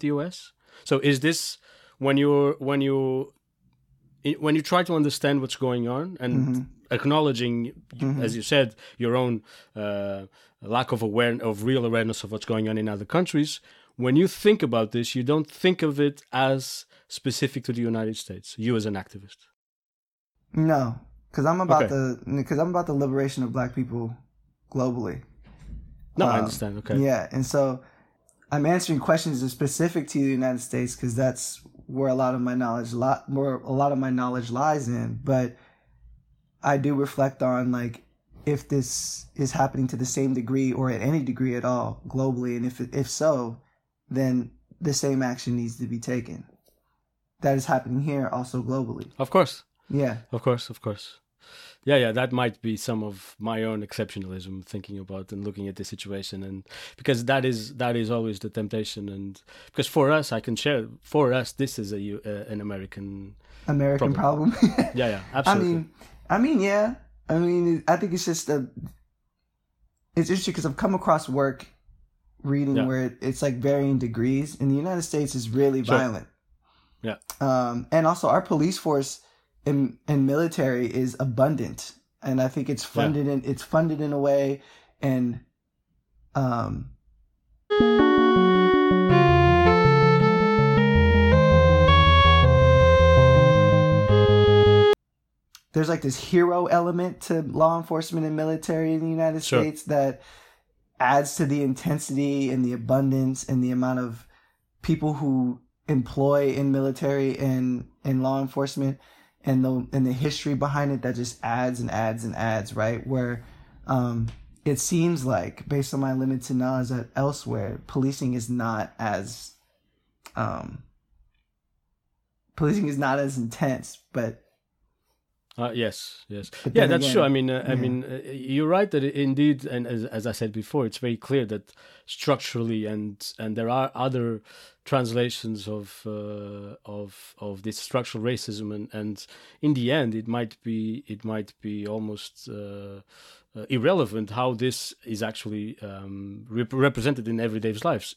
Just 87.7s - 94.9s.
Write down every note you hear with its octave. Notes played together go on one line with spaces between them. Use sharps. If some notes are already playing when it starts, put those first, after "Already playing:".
Already playing: G#4
A#3
D4 F#4
A#3
F#3
D4
D4
F#3
C#3 F4
E2
F3
F3 A4
C#3
F3
G#3 A4
G#3
C#3
G#3 A#4
E2
G#3
D#3 C5
E2
D#3
E2 C#5
E2
E2
C3 C5
E2
E2
E2
C3
D#3
G#2
D#3
G#2
G#2 G#4
G#2
G#2
G#2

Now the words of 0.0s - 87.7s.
the U.S. So is this when you're when you when you try to understand what's going on and Mm-hmm. acknowledging, as you said, your own uh, lack of aware of real awareness of what's going on in other countries. When you think about this, you don't think of it as specific to the United States. You as an activist. No, because I'm about Okay. the because I'm about the liberation of Black people globally. No, I Um, understand. Okay. Yeah, and so I'm answering questions that are specific to the United States because that's where a lot of my knowledge, lot more a lot of my knowledge lies in. But I do reflect on like if this is happening to the same degree or at any degree at all globally, and if if so, then the same action needs to be taken. That is happening here also globally. Of course. Yeah. Of course, of course. Yeah, yeah, that might be some of my own exceptionalism thinking about and looking at the situation and because that is that is always the temptation and because for us I can share for us this is a uh, an American American problem. Yeah, yeah, absolutely. I mean, I mean, yeah. I mean, I think it's just a. It's interesting because I've come across work reading Yeah. where it's like varying degrees, and the United States is really Sure. violent. Yeah. Um, and also our police force and and military is abundant, and I think it's funded in it's funded in a way, and um.